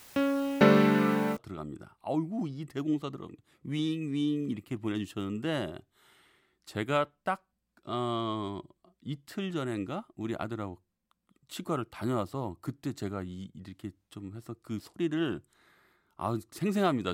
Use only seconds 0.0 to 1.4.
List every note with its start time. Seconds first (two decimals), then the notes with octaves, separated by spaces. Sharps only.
0.16 C#4
0.61 D3 G3 A3 D4 A4 C5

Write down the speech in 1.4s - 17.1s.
들어갑니다. 아이고, 이 대공사 들어갑니다. 윙, 윙, 이렇게 보내주셨는데, 제가 딱, 어, 이틀 전인가? 우리 아들하고 치과를 다녀와서 그때 제가 이, 이렇게 좀 해서 그 소리를 아 생생합니다